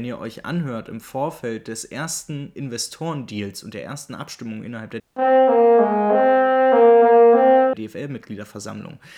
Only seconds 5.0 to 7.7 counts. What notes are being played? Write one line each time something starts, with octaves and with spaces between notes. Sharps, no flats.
C4
A#3
G#3
C4
A#3
A#3
C4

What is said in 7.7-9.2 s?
DFL-Mitgliederversammlung,